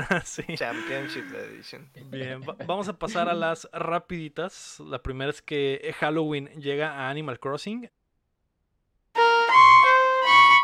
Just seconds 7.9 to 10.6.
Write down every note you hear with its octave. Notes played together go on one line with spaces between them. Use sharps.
A#4
C6 C#6
C5
B5 C#6